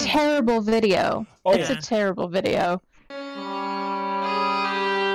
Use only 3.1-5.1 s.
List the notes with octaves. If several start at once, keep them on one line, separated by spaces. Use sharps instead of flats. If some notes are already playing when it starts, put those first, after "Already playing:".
Already playing: C#4
G3
G#4
G4